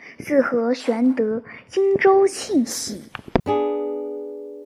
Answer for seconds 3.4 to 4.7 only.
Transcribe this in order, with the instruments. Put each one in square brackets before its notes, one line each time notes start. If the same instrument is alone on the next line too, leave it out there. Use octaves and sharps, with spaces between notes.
[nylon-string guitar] B3 D4 G#4